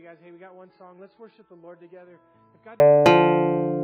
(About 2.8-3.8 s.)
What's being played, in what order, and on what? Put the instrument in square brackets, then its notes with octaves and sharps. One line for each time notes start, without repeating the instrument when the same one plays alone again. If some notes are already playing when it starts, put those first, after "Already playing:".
Already playing: [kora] D3
F3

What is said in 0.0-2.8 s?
guys. Hey, we got one song. Let's worship the Lord together. If God